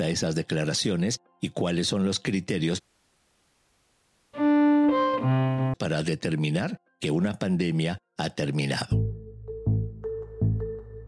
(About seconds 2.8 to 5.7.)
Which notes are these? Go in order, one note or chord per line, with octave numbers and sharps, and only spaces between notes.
D4
C5
C3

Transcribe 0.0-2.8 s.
a esas declaraciones y cuáles son los criterios